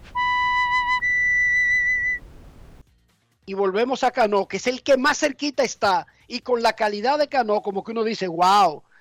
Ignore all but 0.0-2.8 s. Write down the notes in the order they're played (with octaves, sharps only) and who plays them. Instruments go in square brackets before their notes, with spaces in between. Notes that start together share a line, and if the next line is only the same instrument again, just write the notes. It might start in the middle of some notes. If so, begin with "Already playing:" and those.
[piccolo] B5
B6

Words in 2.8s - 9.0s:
Y volvemos a Cano, que es el que más cerquita está. Y con la calidad de Cano, como que uno dice, wow,